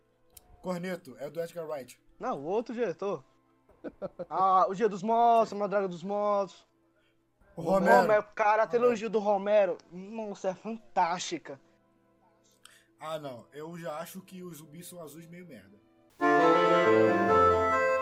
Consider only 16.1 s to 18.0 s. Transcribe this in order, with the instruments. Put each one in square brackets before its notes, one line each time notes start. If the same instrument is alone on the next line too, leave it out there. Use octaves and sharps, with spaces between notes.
[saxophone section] D3 [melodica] F4
[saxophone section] E3 [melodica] A4
[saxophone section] F3
[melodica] E5
[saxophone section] F3
[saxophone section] A2 [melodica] C5
[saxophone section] G2 [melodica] F4
[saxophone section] F2 [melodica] A4
[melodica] E5
C5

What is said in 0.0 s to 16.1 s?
Corneto, é do Edgar Wright. Não, o outro diretor. Ah, o Dia dos Mortos, a Madruga dos Mortos. O Romero. Cara, a trilogia do Romero, nossa, é fantástica. Ah, não. Eu já acho que os zumbis são azuis meio merda.